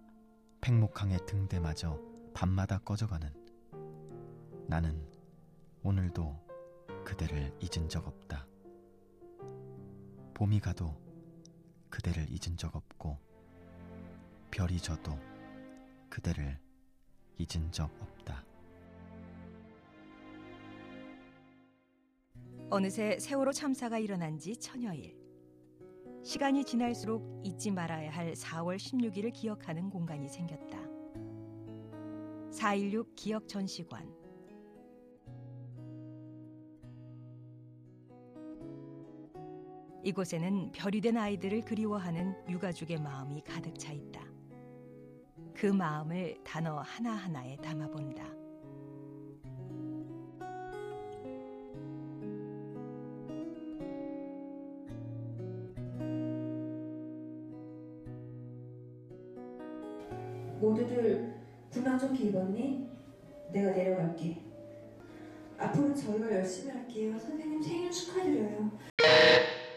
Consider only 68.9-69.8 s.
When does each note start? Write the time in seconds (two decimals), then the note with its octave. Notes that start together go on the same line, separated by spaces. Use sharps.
69.00 A#4
69.04 D#5
69.07 B4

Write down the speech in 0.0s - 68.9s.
팽목항의 등대마저 밤마다 꺼져가는 나는 오늘도 그대를 잊은 적 없다. 봄이 가도 그대를 잊은 적 없고 별이 져도 그대를 잊은 적 없다. 어느새 세월호 참사가 일어난 지 천여일. 시간이 지날수록 잊지 말아야 할 4월 16일을 기억하는 공간이 생겼다. 4.16 기억 전시관. 이곳에는 별이 된 아이들을 그리워하는 유가족의 마음이 가득 차 있다. 그 마음을 단어 하나하나에 담아본다. 모두들 군만좀 입었니? 내가 내려갈게. 앞으로 저희가 열심히 할게요. 선생님 생일 축하드려요.